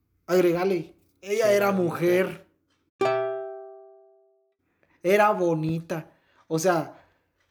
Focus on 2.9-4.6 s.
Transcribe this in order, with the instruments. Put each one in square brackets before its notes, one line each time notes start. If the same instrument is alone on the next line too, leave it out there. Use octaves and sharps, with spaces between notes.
[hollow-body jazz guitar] G4 E5